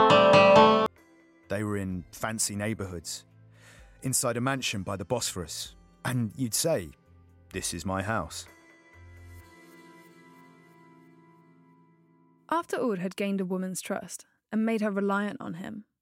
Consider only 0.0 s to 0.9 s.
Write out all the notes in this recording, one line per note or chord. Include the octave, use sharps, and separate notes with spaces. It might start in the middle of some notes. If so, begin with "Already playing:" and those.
Already playing: A3 C4
G3
G3
A3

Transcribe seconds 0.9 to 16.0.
They were in fancy neighbourhoods, inside a mansion by the Bosphorus, and you'd say, This is my house. After Uğur had gained a woman's trust and made her reliant on him,